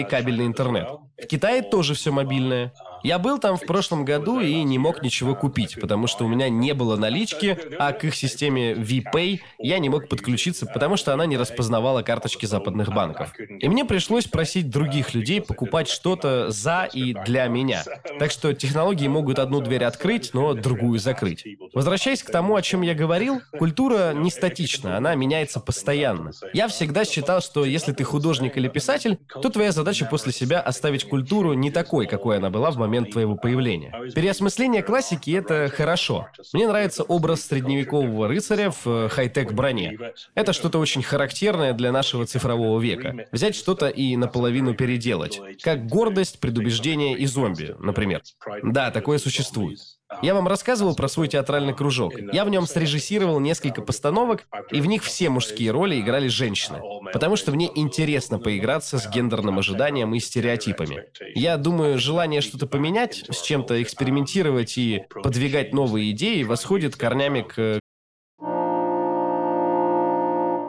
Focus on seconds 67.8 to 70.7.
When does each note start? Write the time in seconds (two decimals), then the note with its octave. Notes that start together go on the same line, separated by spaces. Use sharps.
68.41 A#2 F3 D4 D#4